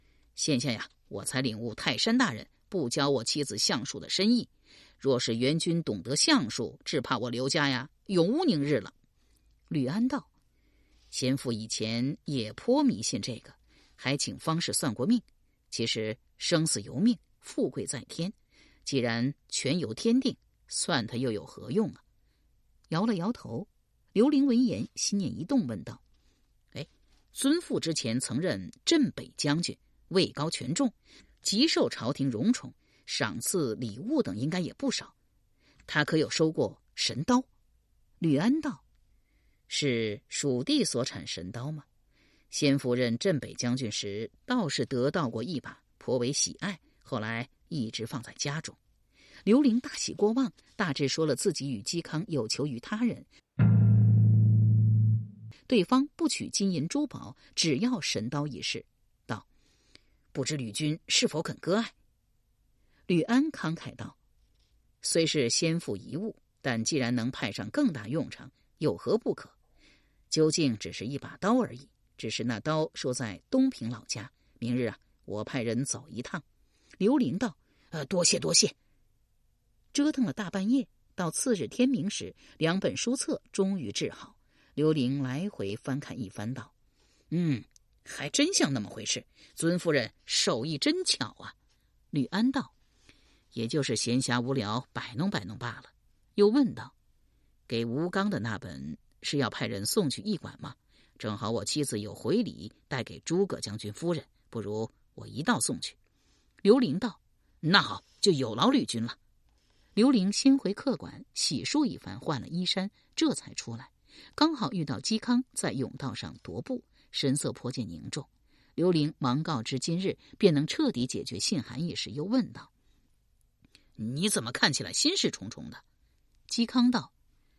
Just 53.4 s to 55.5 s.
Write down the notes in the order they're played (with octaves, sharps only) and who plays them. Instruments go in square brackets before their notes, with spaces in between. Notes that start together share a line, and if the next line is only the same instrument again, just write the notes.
[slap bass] A2 E3 G3 G#3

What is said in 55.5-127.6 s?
对方不取金银珠宝，只要神刀一事，道：“不知吕君是否肯割爱？”吕安慷慨道：“虽是先父遗物，但既然能派上更大用场，有何不可？究竟只是一把刀而已，只是那刀说在东平老家。明日啊，我派人走一趟。”刘玲道：“呃，多谢多谢。”折腾了大半夜，到次日天明时，两本书册终于治好。刘玲来回翻看一番，道：“嗯，还真像那么回事。尊夫人手艺真巧啊。吕安道：“也就是闲暇无聊摆弄摆弄罢了。”又问道：“给吴刚的那本是要派人送去驿馆吗？正好我妻子有回礼带给诸葛将军夫人，不如我一道送去。”刘玲道：“那好，就有劳吕君了。”刘玲先回客馆洗漱一番，换了衣衫，这才出来。刚好遇到嵇康在甬道上踱步，神色颇见凝重。刘玲忙告知今日便能彻底解决信函一事，又问道：“你怎么看起来心事重重的？”嵇康道